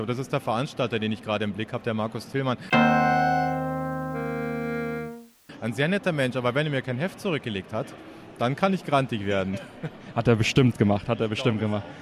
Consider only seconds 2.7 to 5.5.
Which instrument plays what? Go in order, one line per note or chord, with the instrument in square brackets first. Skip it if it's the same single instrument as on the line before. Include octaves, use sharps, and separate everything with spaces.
[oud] D#2 [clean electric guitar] C4 C5 [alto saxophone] F#5
[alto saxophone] A#3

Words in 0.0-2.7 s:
habe. Das ist der Veranstalter, den ich gerade im Blick habe, der Markus Tillmann.